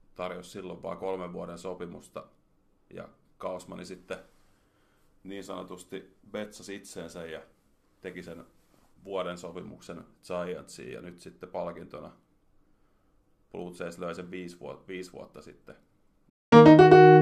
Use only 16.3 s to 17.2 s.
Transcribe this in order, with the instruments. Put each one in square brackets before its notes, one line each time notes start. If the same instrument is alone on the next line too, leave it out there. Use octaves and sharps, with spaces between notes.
[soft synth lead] D#3 [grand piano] A#3
[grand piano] D#4
F#4
F#4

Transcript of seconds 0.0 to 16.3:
tarjosi silloin vain kolmen vuoden sopimusta. Ja Kausmani sitten niin sanotusti betsasi itseensä ja teki sen vuoden sopimuksen Giantsiin ja nyt sitten palkintona Blue Jays löi sen viisi vuotta, viisi vuotta sitten